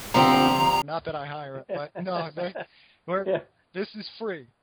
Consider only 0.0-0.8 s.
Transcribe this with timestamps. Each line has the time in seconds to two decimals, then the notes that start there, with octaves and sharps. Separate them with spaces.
0.14 D3 F3 C4 G4 A#5